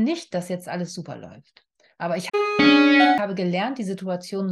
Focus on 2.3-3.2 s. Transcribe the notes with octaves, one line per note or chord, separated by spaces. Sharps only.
G#4
C#4 D4
F#5